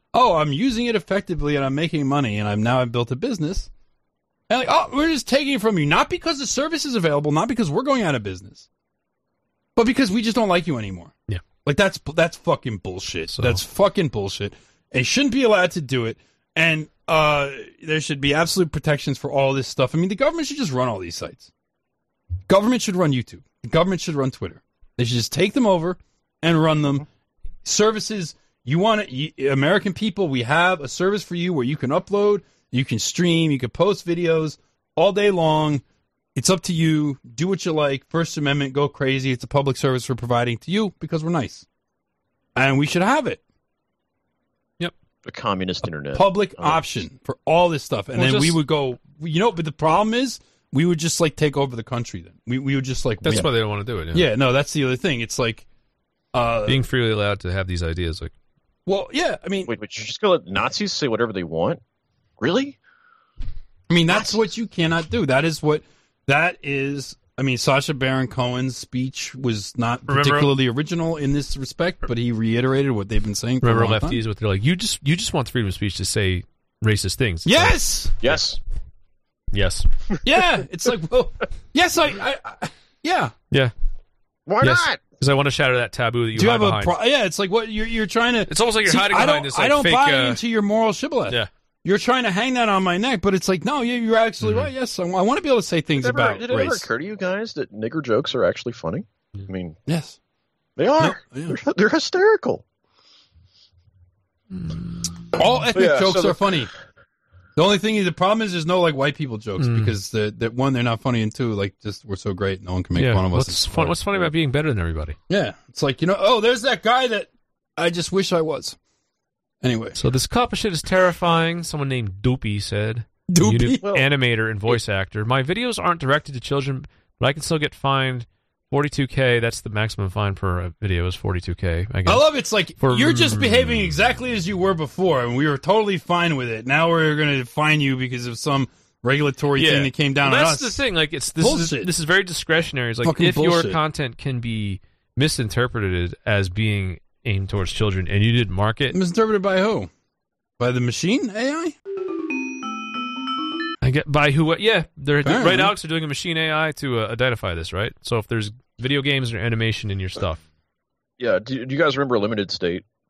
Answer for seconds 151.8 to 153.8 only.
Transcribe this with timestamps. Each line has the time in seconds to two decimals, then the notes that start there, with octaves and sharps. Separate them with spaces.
151.85 G4
151.97 F#4
152.08 E4
152.19 D#4
152.30 C4 D#7
152.63 A3 E6
152.94 B3 E6
153.16 C4
153.27 E6
153.38 D#4
153.52 E4
153.60 A6